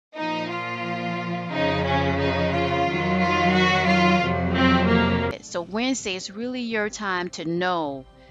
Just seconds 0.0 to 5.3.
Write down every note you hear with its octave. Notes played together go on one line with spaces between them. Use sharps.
A#2 F3 D#4
F4
F2 C#3 F3 D#4
C#4
D#4
F4
F2 D#3 F#3
F4
F#4
F4
F2 C3 F#3
C4
A#3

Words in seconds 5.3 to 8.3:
it. So Wednesday is really your time to know